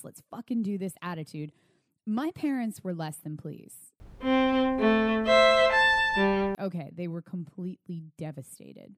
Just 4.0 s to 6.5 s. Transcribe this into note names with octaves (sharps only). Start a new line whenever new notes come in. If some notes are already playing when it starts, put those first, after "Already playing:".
C4
A3
C5 E5
A5
G3